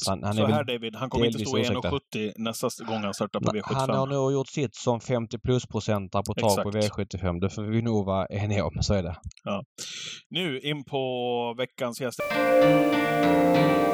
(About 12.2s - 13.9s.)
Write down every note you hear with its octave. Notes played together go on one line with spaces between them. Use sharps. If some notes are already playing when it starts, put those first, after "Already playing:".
Already playing: D5
A#3 D4 C5
D#3 D5
A#3 D4
F2
D#3 G3 A#3